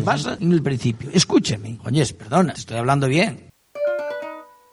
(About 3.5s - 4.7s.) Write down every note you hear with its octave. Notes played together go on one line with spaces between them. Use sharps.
D5
F4
D4
B4
D#4